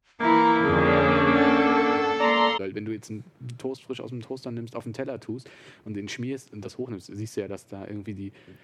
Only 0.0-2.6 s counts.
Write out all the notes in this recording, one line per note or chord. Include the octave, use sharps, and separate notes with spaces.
E3 A#3 E4 A#5
F2 D3 C#4 D4 G#4
A4 F#5
A#3 D5 A#5 C6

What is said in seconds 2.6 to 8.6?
Weil wenn du jetzt einen Toast frisch aus dem Toaster nimmst, auf den Teller tust und den schmierst und das hochnimmst, siehst du ja, dass da irgendwie die,